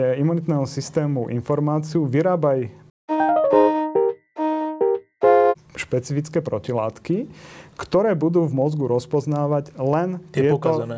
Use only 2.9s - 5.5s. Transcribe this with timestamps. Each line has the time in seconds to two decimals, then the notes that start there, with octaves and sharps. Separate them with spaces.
3.09 D#4
3.20 G5
3.29 F5
3.36 D#5
3.44 C#5
3.52 D#4 G#4 C5
3.95 G4 A#4
4.38 D#4
4.81 G4 A#4
5.23 F4 G#4 C5